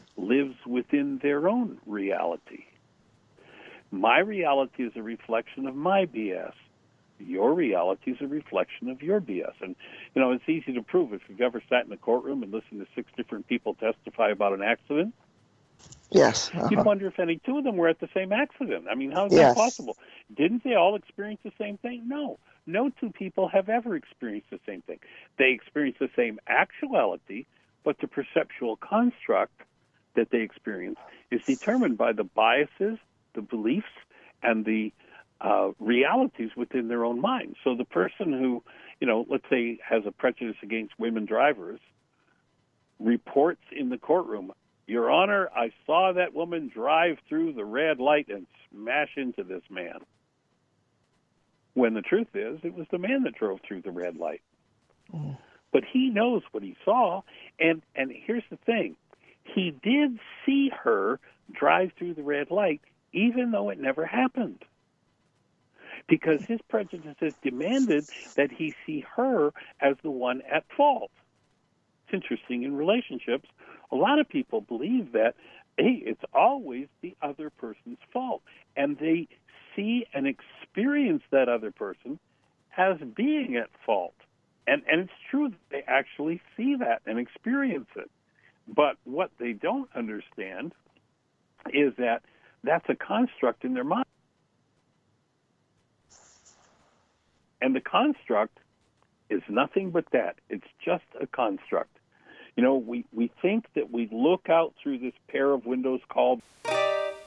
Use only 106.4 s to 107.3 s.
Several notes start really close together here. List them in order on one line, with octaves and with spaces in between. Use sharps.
A#4 D#4 G4 D5